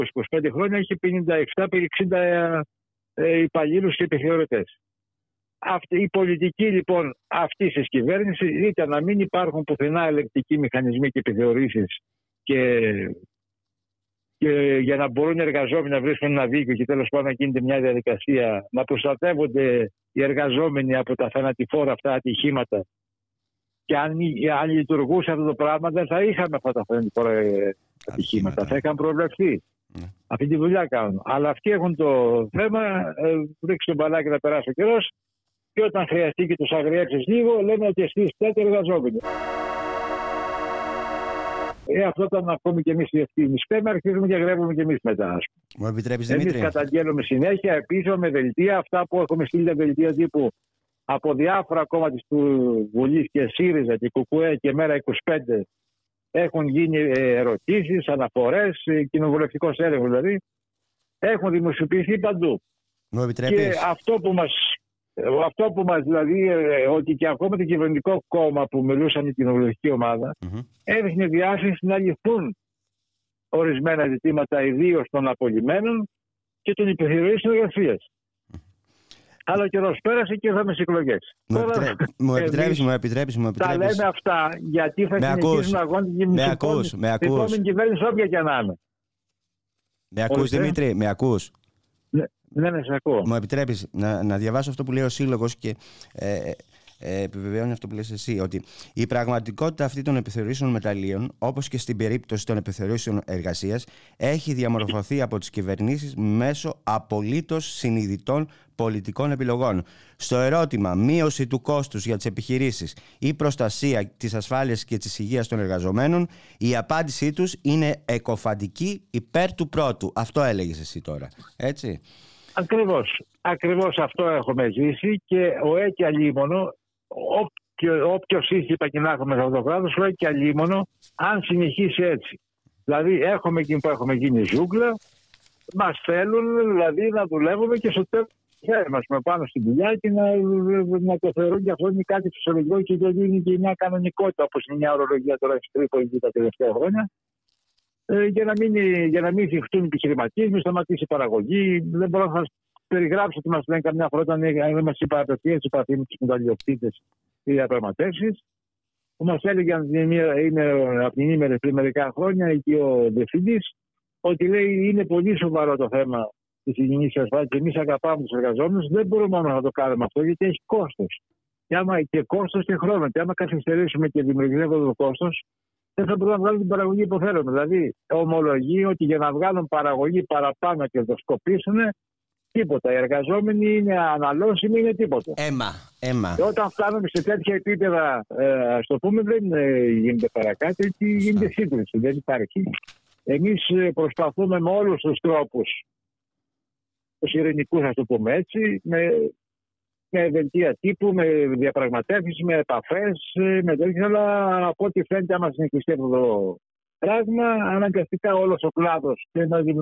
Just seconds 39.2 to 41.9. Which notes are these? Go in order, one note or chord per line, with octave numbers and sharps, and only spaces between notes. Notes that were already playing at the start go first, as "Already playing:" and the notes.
A#3 D#4 F#4 C#5 E5